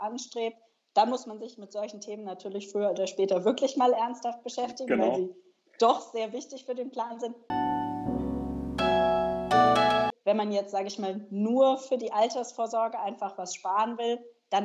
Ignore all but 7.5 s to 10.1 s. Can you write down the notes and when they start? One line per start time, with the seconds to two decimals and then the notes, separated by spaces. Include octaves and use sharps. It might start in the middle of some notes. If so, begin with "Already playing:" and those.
Already playing: A2 F#3 B3 D4 F#5 A5
8.05 C#2 C#3 F#3 B3
8.78 F#3 B3 F#4 E5 G#5
9.51 B2 A3 E4 A4 D5 F#5
9.75 E5 G#5
9.90 E5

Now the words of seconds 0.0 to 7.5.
anstrebt. Dann muss man sich mit solchen Themen natürlich früher oder später wirklich mal ernsthaft beschäftigen, genau. weil sie doch sehr wichtig für den Plan sind.